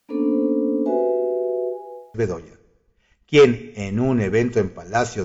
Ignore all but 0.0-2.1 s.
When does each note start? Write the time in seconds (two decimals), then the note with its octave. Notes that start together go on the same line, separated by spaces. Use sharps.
0.09 A#3 B3 C#4 D4 A4 C5
0.86 F#4 G4 B4 E5 G#5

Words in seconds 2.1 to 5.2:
Bedoya, quien en un evento en Palacio